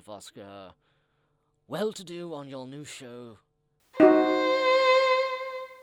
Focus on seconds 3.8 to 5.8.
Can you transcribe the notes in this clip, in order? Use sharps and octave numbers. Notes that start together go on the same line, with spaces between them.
D#4 F#4 C5